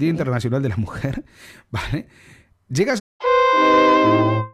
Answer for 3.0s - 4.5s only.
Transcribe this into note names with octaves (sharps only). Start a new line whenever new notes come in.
B4 C5
C4 D#4 G4
A2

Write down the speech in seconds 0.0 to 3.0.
Día Internacional de la Mujer, ¿vale? Llegas